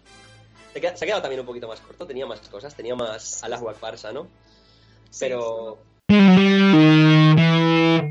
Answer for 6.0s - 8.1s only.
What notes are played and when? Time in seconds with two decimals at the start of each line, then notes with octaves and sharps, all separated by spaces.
6.10 G#3
6.19 G3
6.28 F#3
6.37 G3
6.73 D#3
7.38 E3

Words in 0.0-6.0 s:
Se queda- se ha quedado también un poquito más corto, tenía más cosas, tenía más Allahu Akbar, ¿no? Pero,